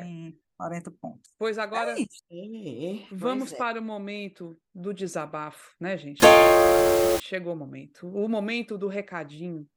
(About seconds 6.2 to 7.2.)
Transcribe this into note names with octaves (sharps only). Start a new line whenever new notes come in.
F4 A4 C#5 D#5 F5 G5